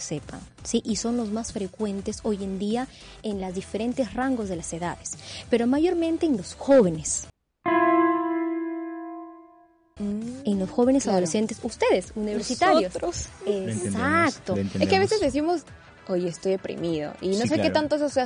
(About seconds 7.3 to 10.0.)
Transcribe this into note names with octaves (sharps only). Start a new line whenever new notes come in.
E4 F4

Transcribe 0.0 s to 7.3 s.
sepan, ¿sí? Y son los más frecuentes hoy en día en los diferentes rangos de las edades, pero mayormente en los jóvenes,